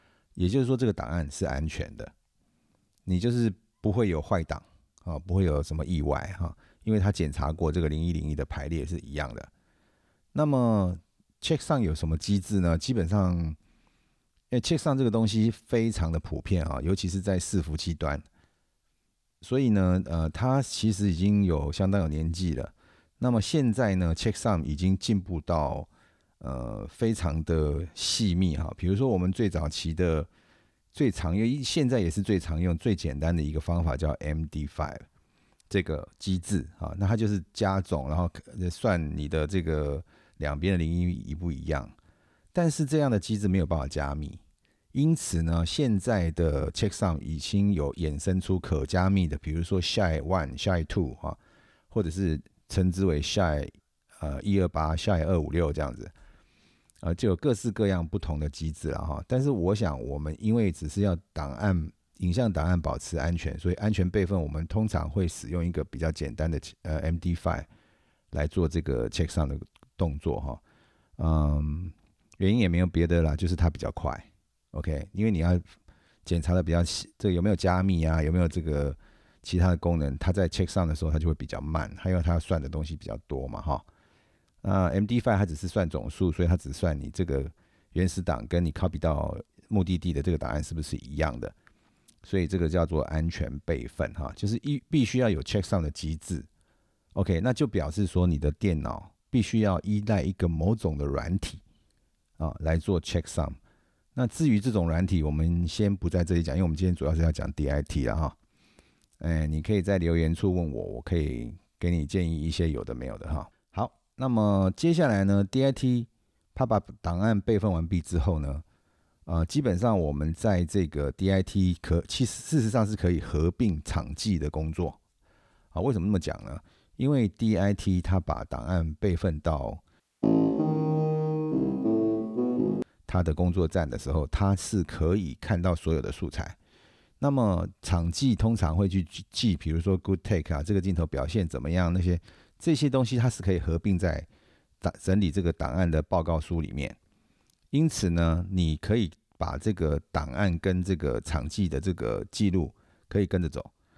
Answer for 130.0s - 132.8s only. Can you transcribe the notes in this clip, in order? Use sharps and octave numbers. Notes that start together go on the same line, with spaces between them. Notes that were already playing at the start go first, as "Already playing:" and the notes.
A1
D#3
C2
A2
B2
G#1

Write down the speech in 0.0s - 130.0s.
也就是说这个档案是安全的。你就是不会有坏档啊，不会有什么意外哈，因为他检查过这个零一零一的排列是一样的。那么 check 上有什么机制呢？基本上，因 为 check 上这个东西非常的普遍啊，尤其是在伺服器端，所以呢，呃，它其实已经有相当有年纪了。那么现在呢，check 上已经进步到 呃非常的细密哈，比如说我们最早期的。最常用，现在也是最常用、最简单的一个方法，叫 MD5 这个机制啊。那它就是加总，然后算你的这个两边的零一一不一样。但是这样的机制没有办法加密，因此呢，现在的 checksum 已经有衍生出可加密的，比如说 shy one、shy two 哈，或者是称之为 shy 呃一二八、shy 二五六这样子，呃，就有各式各样不同的机制了哈。但是我想，我们因为只是要档案影像档案保持安全，所以安全备份我们通常会使用一个比较简单的呃 MD5 来做这个 check 上的 动作哈。嗯，原因也没有别的啦，就是它比较快。OK，因为你要 检查的比较细，这有没有加密啊？有没有这个其他的功能？它在 check 上的时候，它就会比较慢，还有它要算的东西比较多嘛，哈。那 MD5 它只是算总数，所以它只算你这个 原始档跟你 copy 到目的地的这个档案是不是一样的，所以这个叫做安全备份，哈，就是一必须要有 checksum 的机制。OK，那就表示说你的电脑必须要依赖一个某种的软体 啊来做 check sum。那至于这种软体，我们先不在这里讲，因为我们今天主要是要讲 DIT 了哈。哎，你可以在留言处问我，我可以给你建议一些有的没有的哈。那么接下来呢，DIT 它把档案备份完毕之后呢，呃，基本上我们在这个 DIT 可其实事实上是可以合并场记的工作 啊。为什么那么讲呢？因为 DIT 它把档案备份到